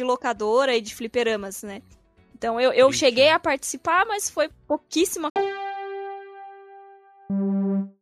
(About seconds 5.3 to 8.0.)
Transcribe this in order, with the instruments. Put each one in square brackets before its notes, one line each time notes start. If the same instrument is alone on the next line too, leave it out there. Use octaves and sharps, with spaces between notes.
[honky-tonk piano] G4
[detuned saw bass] G3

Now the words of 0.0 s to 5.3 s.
locadora e de fliperamas, né? Então eu, eu Ixi. cheguei a participar, mas foi pouquíssima